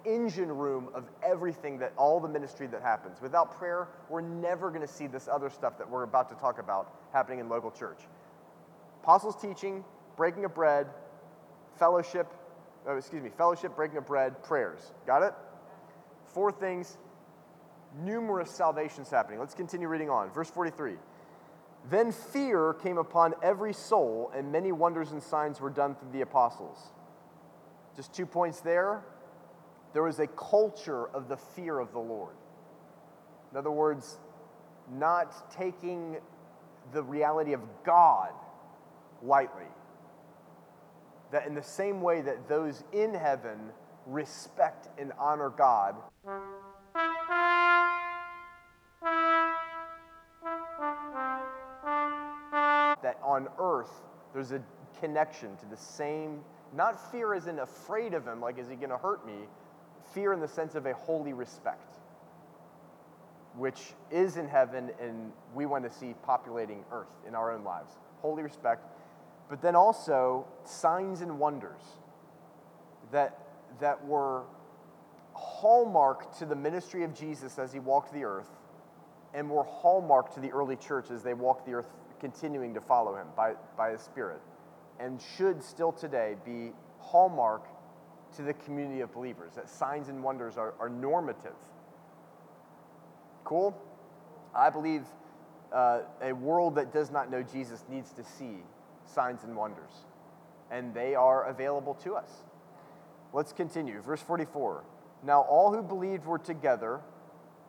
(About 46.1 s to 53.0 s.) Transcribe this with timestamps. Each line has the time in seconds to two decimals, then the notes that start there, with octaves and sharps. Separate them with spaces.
46.26 G3
46.96 E4
47.30 F4
49.04 E4
50.44 E4
50.79 D4
51.14 C4
51.84 D4
52.53 D4